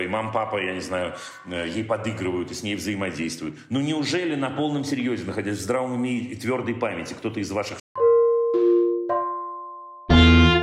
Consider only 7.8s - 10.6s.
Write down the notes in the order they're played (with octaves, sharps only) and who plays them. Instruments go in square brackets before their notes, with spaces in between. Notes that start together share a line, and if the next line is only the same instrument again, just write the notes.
[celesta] A#4 C#5 C6
[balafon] F4
[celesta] D5 F5 C6
[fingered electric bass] E2 [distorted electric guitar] F4 [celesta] A4 C#5 G#5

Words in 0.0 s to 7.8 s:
И мам, папа, я не знаю, э, ей подыгрывают и с ней взаимодействуют. Ну неужели на полном серьезе, находясь в здравом уме и твердой памяти, кто-то из ваших